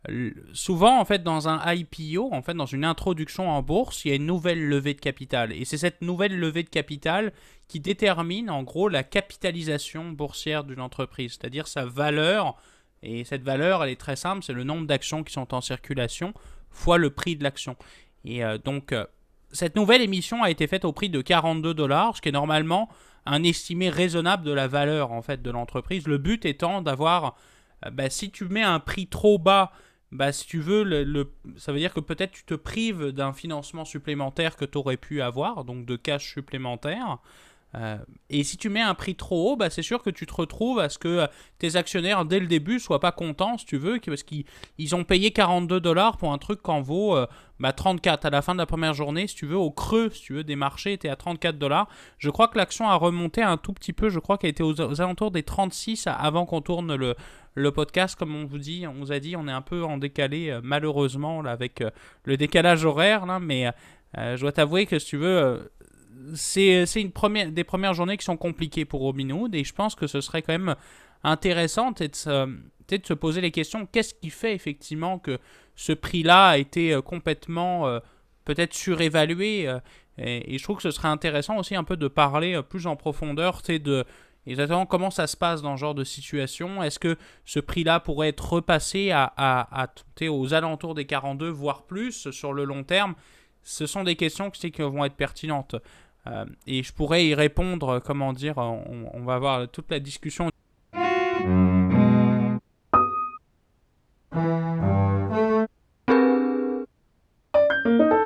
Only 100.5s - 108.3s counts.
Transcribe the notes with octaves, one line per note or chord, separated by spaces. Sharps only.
F4 F#4
F#2
B2 G#3
D#6
E3
G2
A3
C4 D4 G4 G#4 A#4 B4
D5
G6
A#3
D#4
A4